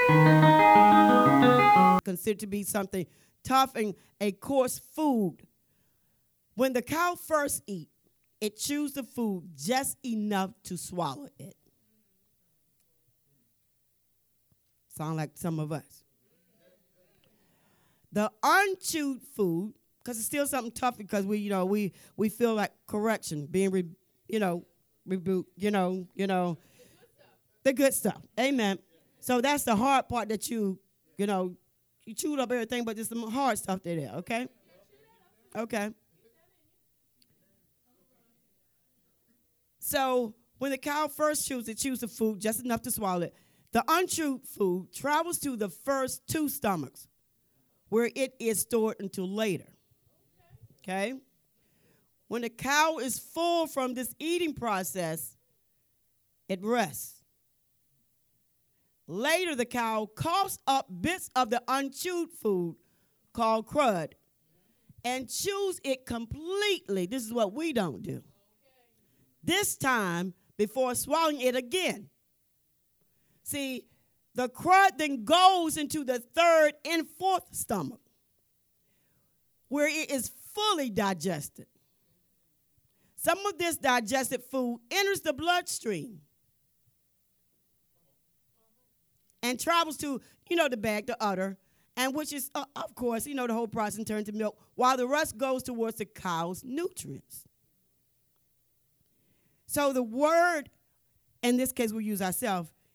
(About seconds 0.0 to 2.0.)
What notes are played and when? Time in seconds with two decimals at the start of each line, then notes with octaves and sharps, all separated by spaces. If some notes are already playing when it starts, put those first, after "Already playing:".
Already playing: B4
0.09 D#3
0.26 D#4
0.42 D#4
0.59 G#4
0.75 G#3
0.92 D#4
1.09 B3
1.26 C#3
1.42 B3
1.59 G#4
1.76 F#3